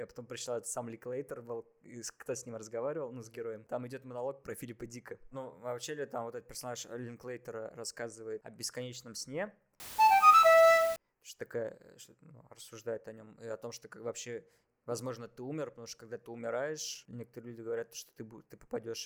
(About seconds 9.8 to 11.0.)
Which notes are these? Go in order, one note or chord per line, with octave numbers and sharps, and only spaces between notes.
A5
G5
D#6
E6
E5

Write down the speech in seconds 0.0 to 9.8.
Я потом прочитал, это сам Ликлейтер был, кто с ним разговаривал, ну, с героем. Там идет монолог про Филиппа Дика. Ну, вообще ли там вот этот персонаж Линклейтера рассказывает о бесконечном сне,